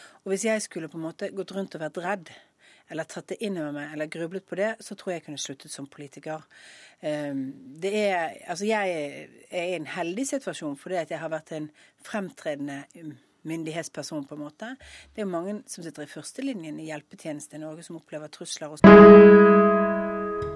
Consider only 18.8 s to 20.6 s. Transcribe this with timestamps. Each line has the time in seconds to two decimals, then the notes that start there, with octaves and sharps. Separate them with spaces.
18.84 G3 G#3 E4